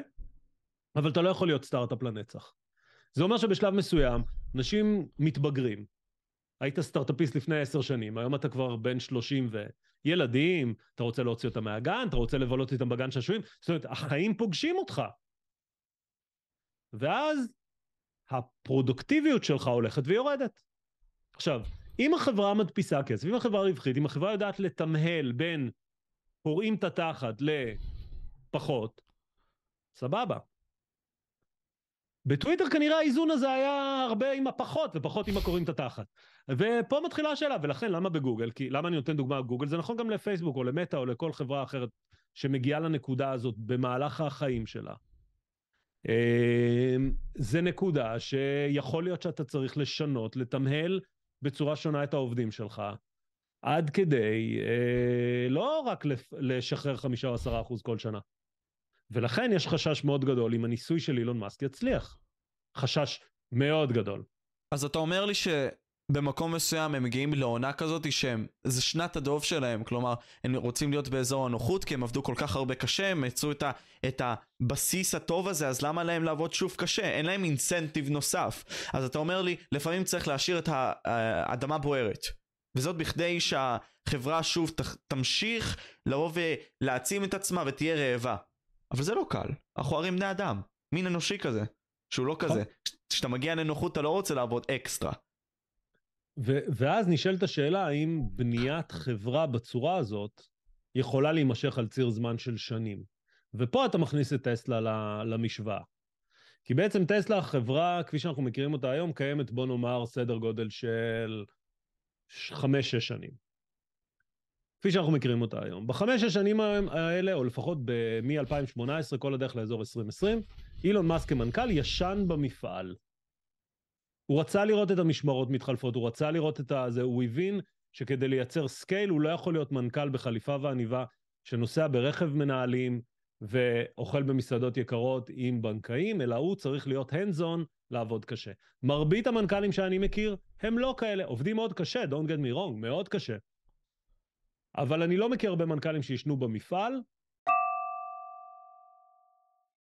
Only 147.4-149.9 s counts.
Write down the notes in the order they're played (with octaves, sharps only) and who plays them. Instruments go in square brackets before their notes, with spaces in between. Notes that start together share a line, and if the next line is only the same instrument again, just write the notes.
[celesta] F5 F#5 D6 E7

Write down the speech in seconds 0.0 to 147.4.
Okay? אבל אתה לא יכול להיות סטארט-אפ לנצח. זה אומר שבשלב מסוים, אנשים מתבגרים. היית סטארט-אפיסט לפני עשר שנים, היום אתה כבר בן 30 וילדים, אתה רוצה להוציא אותם מהגן, אתה רוצה לבלות איתם בגן שעשועים, זאת אומרת, החיים פוגשים אותך. ואז הפרודוקטיביות שלך הולכת ויורדת. עכשיו, אם החברה מדפיסה כסף, אם החברה רווחית, אם החברה יודעת לתמהל בין פורעים את התחת לפחות, סבבה. בטוויטר כנראה האיזון הזה היה הרבה עם הפחות ופחות עם הקוראים את התחת. ופה מתחילה השאלה, ולכן למה בגוגל? כי למה אני נותן דוגמה בגוגל? זה נכון גם לפייסבוק או למטא או לכל חברה אחרת שמגיעה לנקודה הזאת במהלך החיים שלה. אמ, זה נקודה שיכול להיות שאתה צריך לשנות, לתמהל בצורה שונה את העובדים שלך, עד כדי אה, לא רק לשחרר חמישה או עשרה אחוז כל שנה. ולכן יש חשש מאוד גדול אם הניסוי של אילון מאסק יצליח. חשש מאוד גדול. אז אתה אומר לי שבמקום מסוים הם מגיעים לעונה כזאת שהם, זה שנת הדוב שלהם, כלומר, הם רוצים להיות באזור הנוחות כי הם עבדו כל כך הרבה קשה, הם יצרו את, ה, את הבסיס הטוב הזה, אז למה להם לעבוד שוב קשה? אין להם אינסנטיב נוסף. אז אתה אומר לי, לפעמים צריך להשאיר את האדמה בוערת. וזאת בכדי שהחברה שוב תמשיך לבוא ולהעצים את עצמה ותהיה רעבה. אבל זה לא קל, אנחנו הרי בני אדם, מין אנושי כזה, שהוא לא כזה. כשאתה מגיע לנוחות אתה לא רוצה לעבוד אקסטרה. ו- ואז נשאלת השאלה האם בניית חברה בצורה הזאת יכולה להימשך על ציר זמן של שנים. ופה אתה מכניס את טסלה למשוואה. כי בעצם טסלה, חברה, כפי שאנחנו מכירים אותה היום, קיימת, בוא נאמר, סדר גודל של חמש-שש שנים. כפי שאנחנו מכירים אותה היום. בחמש השנים האלה, או לפחות מ-2018, כל הדרך לאזור 2020, אילון מאסק כמנכ"ל ישן במפעל. הוא רצה לראות את המשמרות מתחלפות, הוא רצה לראות את זה, הוא הבין שכדי לייצר scale הוא לא יכול להיות מנכ"ל בחליפה ועניבה שנוסע ברכב מנהלים ואוכל במסעדות יקרות עם בנקאים, אלא הוא צריך להיות hands on, לעבוד קשה. מרבית המנכ"לים שאני מכיר הם לא כאלה, עובדים מאוד קשה, don't get me wrong, מאוד קשה. אבל אני לא מכיר הרבה מנכ"לים שישנו במפעל,